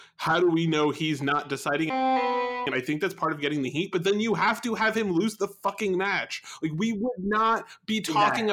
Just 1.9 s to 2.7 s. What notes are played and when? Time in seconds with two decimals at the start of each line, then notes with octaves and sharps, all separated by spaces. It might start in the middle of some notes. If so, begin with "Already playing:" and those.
Already playing: C4
2.16 B3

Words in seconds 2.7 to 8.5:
And I think that's part of getting the heat, but then you have to have him lose the fucking match. Like we would not be talking yeah.